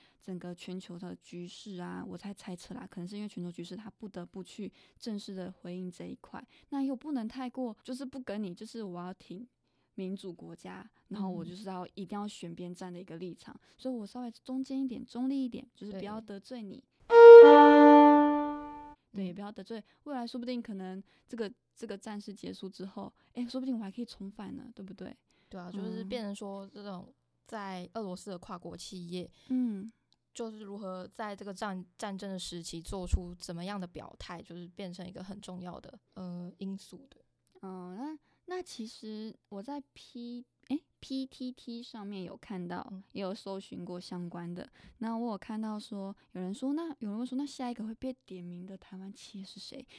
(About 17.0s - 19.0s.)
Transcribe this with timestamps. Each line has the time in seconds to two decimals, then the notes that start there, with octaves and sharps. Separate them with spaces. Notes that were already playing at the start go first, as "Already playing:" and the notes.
17.11 A#4
17.45 D4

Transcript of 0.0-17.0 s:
整个全球的局势啊，我才猜测啦，可能是因为全球局势，他不得不去正式的回应这一块，那又不能太过，就是不跟你，就是我要挺民主国家，然后我就是要一定要选边站的一个立场，所以我稍微中间一点，中立一点，就是不要得罪你。